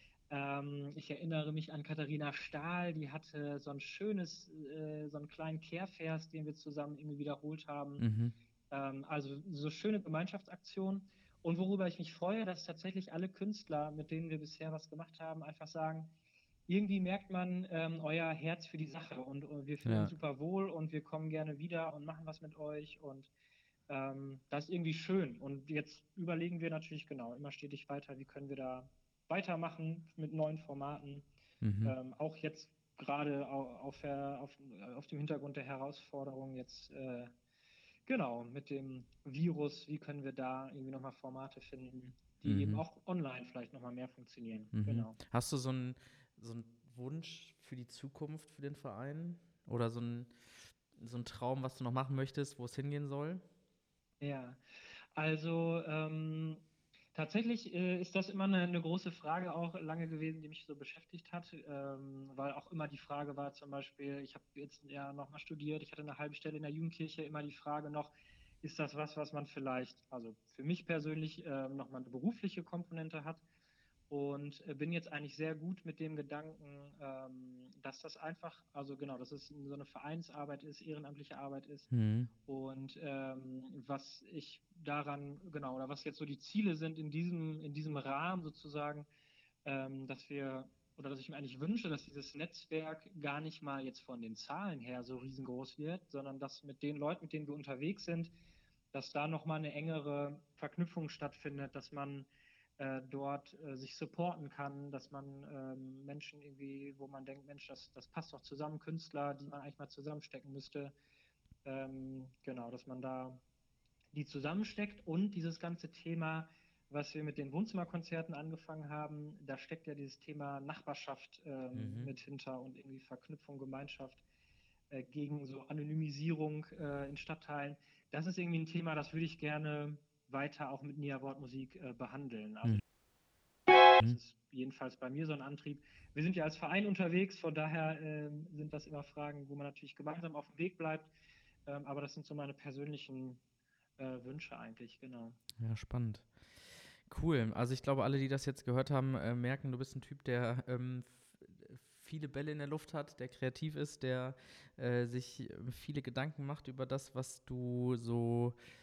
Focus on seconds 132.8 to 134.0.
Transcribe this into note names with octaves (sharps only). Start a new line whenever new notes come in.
F#4 C5 E5 G#5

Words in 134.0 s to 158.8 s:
das ist jedenfalls bei mir so ein Antrieb. Wir sind ja als Verein unterwegs, von daher äh, sind das immer Fragen, wo man natürlich gemeinsam auf dem Weg bleibt. Ähm, aber das sind so meine persönlichen äh, Wünsche eigentlich, genau. Ja, spannend. Cool. Also ich glaube, alle, die das jetzt gehört haben, äh, merken, du bist ein Typ, der ähm, viele Bälle in der Luft hat, der kreativ ist, der äh, sich viele Gedanken macht über das, was du so